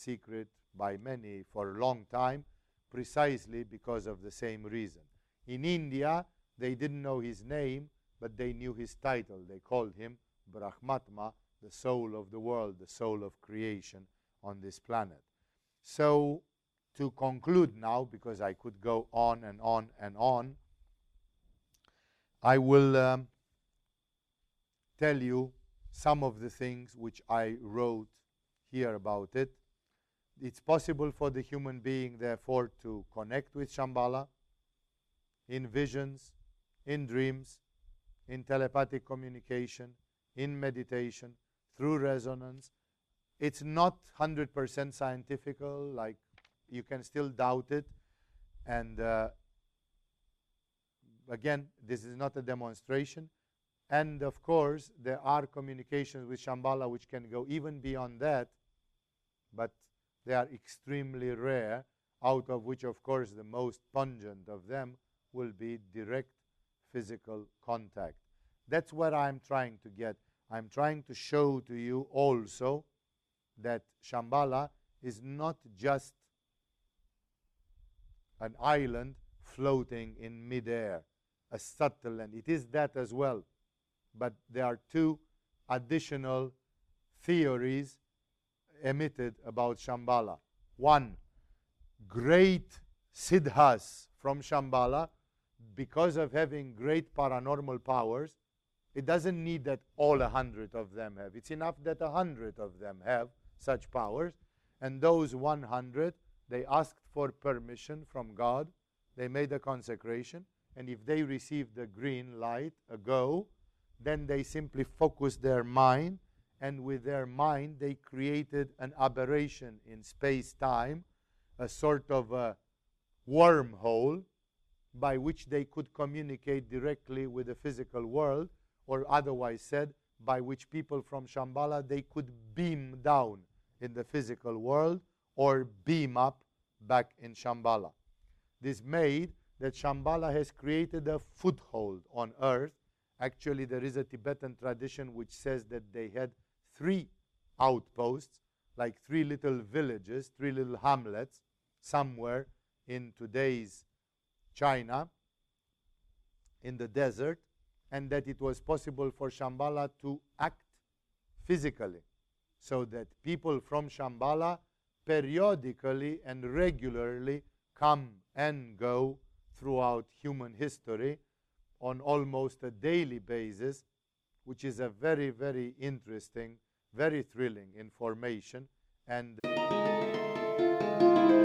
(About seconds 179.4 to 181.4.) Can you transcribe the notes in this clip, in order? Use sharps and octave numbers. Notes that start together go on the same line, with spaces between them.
D#5
A#5
G#3
A4
E5
C6
A4
F4
G#3
F4
E4
C5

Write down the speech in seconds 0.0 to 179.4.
secret by many for a long time, precisely because of the same reason. In India, they didn't know his name, but they knew his title. They called him Brahmatma, the soul of the world, the soul of creation on this planet. So to conclude now, because I could go on and on and on, I will um, tell you some of the things which I wrote here about it. It's possible for the human being, therefore, to connect with Shambhala in visions, in dreams, in telepathic communication, in meditation, through resonance. It's not 100% scientific, like you can still doubt it. And uh, again, this is not a demonstration. And of course, there are communications with Shambhala which can go even beyond that. But They are extremely rare, out of which, of course, the most pungent of them will be direct physical contact. That's what I'm trying to get. I'm trying to show to you also that Shambhala is not just an island floating in midair, a subtle land. It is that as well. But there are two additional theories emitted about Shambhala. One, great siddhas from Shambhala, because of having great paranormal powers, it doesn't need that all a hundred of them have. It's enough that a hundred of them have such powers. And those 100, they asked for permission from God. They made a consecration. And if they received the green light, a go, then they simply focused their mind. And with their mind, they created an aberration in space time, a sort of a wormhole by which they could communicate directly with the physical world, or otherwise said, by which people from Shambhala they could beam down in the physical world or beam up back in Shambhala. This made that Shambhala has created a foothold on earth. Actually, there is a Tibetan tradition which says that they had three outposts, like three little villages, three little hamlets, somewhere in today's China, in the desert, and that it was possible for Shambhala to act physically so that people from Shambhala periodically and regularly come and go throughout human history on almost a daily basis, which is a very, very interesting, very thrilling information. And